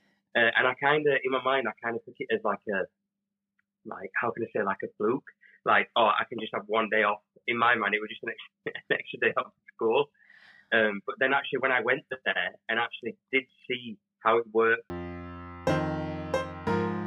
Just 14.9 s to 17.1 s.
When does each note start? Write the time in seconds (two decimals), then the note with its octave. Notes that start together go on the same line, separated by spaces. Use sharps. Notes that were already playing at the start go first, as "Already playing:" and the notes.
Already playing: F2 F3
15.67 F2 D#3 C5
16.34 C5
16.67 G#2 F3 A#4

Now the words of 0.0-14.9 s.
Uh, and I kind of, in my mind, I kind of took it as like a, like, how can I say, like a fluke? Like, oh, I can just have one day off. In my mind, it was just an extra, an extra day off school. Um, but then actually when I went there and actually did see how it worked